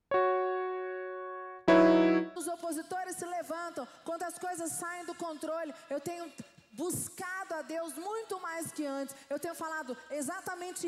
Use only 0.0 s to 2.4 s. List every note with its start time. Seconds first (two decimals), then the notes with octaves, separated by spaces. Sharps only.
0.11 F#4 C#5
1.68 F#3 D#4 E4 B4 C#5 E5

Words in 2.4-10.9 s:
os opositores se levantam, quando as coisas saem do controle, eu tenho buscado a Deus muito mais que antes. Eu tenho falado exatamente